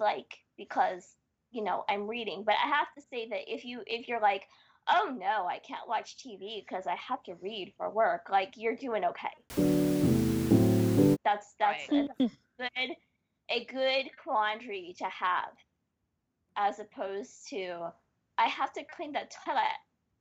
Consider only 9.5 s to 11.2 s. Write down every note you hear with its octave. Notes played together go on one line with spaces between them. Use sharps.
D3 F#3 B3 D4
E2 C3 E3 A3
A2 F#3 C4
D3 G3 B3 D4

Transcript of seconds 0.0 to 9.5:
like because you know I'm reading. But I have to say that if you if you're like, oh no, I can't watch TV because I have to read for work, like you're doing okay.